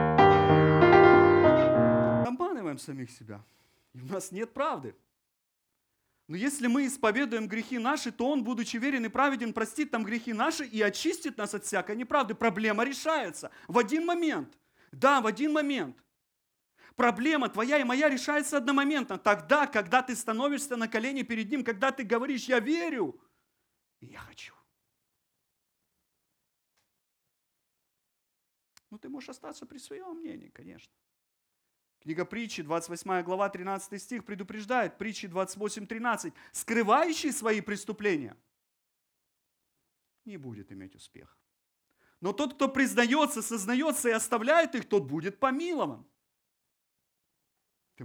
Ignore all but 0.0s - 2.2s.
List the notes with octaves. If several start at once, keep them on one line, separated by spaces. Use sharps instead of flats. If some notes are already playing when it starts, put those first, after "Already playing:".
Already playing: D#2
G2 G4
D#3
D#3 F4
G4
F4
G2
C2 D#4
A#2
A#2